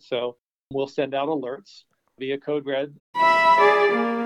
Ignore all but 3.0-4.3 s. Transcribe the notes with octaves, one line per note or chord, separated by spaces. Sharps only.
E5 B5
G#4 D5
A#3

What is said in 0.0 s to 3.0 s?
So, We'll send out alerts via Code Red.